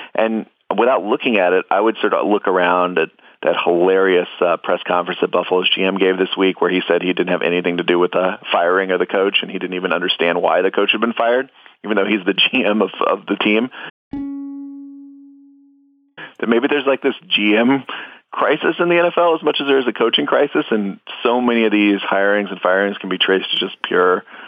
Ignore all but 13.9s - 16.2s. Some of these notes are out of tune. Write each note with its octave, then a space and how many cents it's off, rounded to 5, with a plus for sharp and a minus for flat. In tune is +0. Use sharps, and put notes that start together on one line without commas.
C#4 +10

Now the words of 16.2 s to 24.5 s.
That maybe there's like this GM crisis in the NFL as much as there is a coaching crisis, and so many of these hirings and firings can be traced to just pure